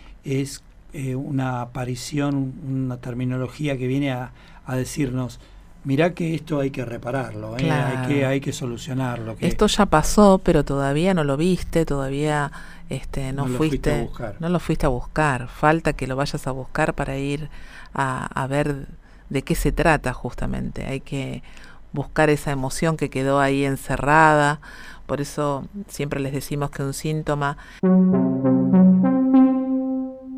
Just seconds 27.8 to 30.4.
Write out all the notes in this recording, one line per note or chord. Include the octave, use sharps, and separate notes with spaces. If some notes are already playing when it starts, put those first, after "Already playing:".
F#3
C3
C3
F#3
C4
C4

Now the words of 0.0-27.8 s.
es eh, una aparición, una terminología que viene a, a decirnos, mirá que esto hay que repararlo, ¿eh? hay, que, hay que solucionarlo. Esto ya pasó, pero todavía no lo viste, todavía este, no, fuiste, no lo fuiste a buscar. Falta que lo vayas a buscar para ir a, a ver de qué se trata justamente. Hay que buscar esa emoción que quedó ahí encerrada. Por eso siempre les decimos que un síntoma